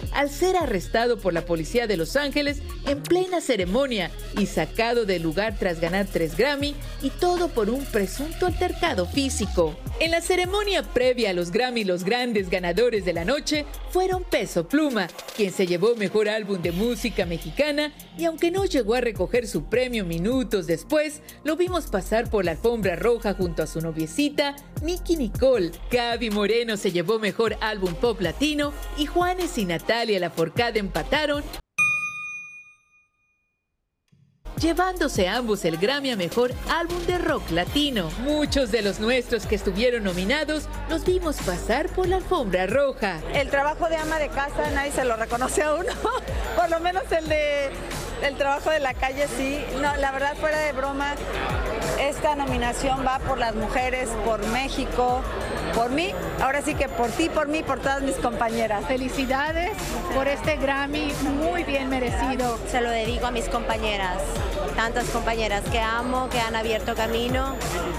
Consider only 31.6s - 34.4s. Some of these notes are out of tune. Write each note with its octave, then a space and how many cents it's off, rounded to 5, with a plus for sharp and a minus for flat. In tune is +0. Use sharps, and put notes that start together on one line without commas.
D#6 -25